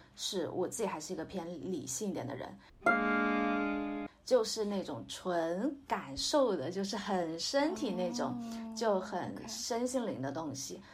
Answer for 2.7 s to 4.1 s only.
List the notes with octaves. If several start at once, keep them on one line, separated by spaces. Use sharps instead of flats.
G#3 A#3 D4 F5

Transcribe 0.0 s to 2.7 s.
是我自己还是一个偏理性一点的人，